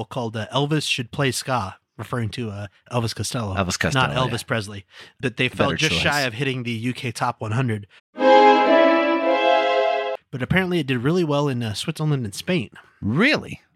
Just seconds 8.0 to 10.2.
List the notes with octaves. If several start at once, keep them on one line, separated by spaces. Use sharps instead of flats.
C4 D#4 E4 G#4 C5
C#4 E4 D5 E5
G#4 C5 E5 F5